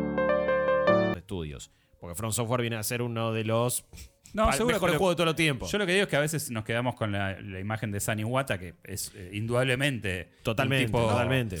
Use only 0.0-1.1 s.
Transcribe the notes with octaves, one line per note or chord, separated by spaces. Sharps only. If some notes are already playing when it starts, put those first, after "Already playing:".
Already playing: D2 D3 F#3 A3 D4 C5
C5
D5
C5
C5
A2 F#3 D5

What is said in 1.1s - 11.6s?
estudios. Porque From Software viene a ser uno de los No, seguro mejores que lo- juegos de todo el tiempo. Yo lo que digo es que a veces nos quedamos con la, la imagen de Sani Wata, que es eh, indudablemente Totalmente, un tipo totalmente.